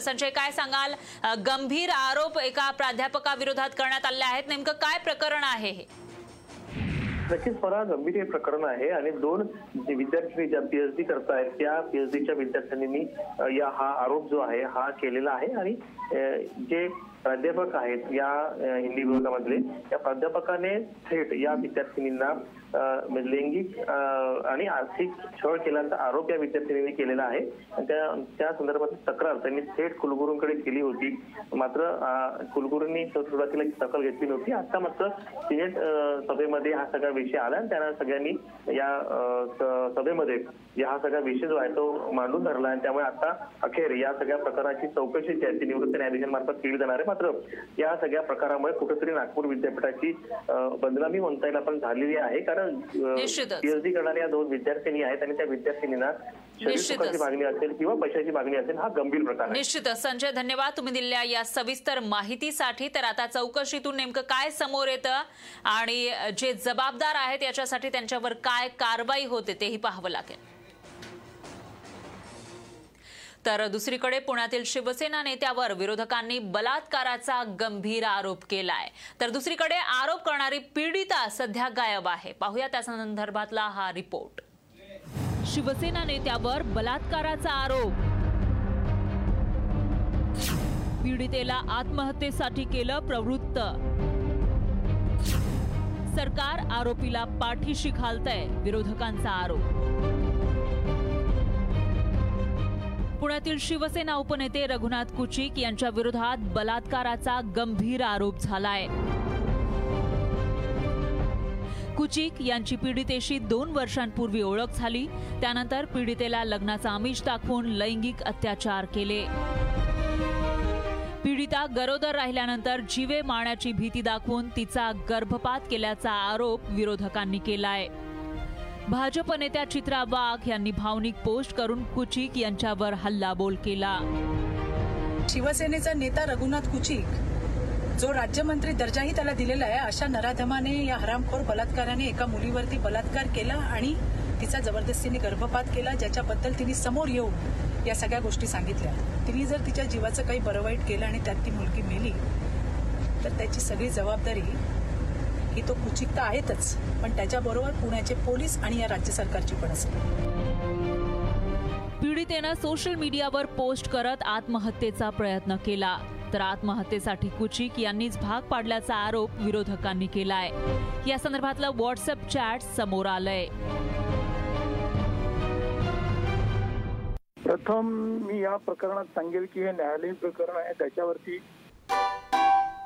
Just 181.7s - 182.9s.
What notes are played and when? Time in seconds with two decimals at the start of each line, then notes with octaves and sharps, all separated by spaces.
181.89 G4 B4 D5
182.33 E4 G4 C#5 G5